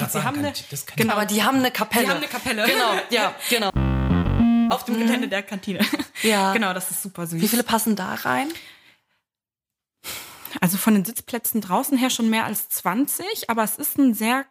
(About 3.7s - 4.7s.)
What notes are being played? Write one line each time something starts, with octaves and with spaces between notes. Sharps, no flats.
C2
F2
F#1
A#3